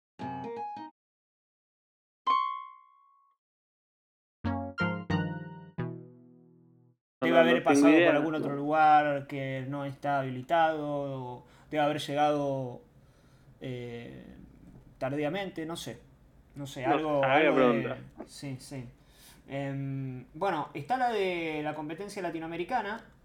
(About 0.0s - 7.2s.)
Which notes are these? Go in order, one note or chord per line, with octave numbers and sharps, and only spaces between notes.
F#2 C3 F#4
A#3
G#5
D#4
C6 C#6
F#2 A#3 C#4
G#2 F3 A#4 C6 F6
G2 D#3 F3 A#5 F#6
B2 E3